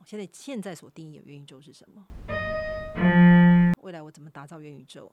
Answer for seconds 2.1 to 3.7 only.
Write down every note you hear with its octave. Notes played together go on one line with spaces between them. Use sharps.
D#5
F3